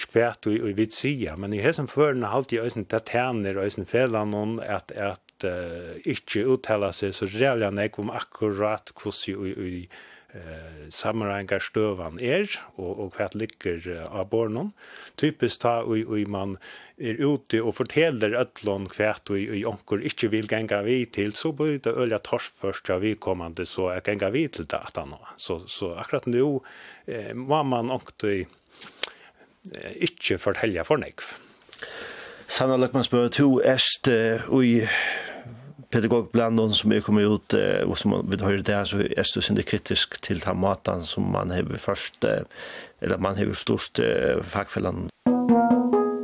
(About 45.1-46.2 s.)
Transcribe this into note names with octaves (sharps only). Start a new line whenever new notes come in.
B3
A#3
B3
G#4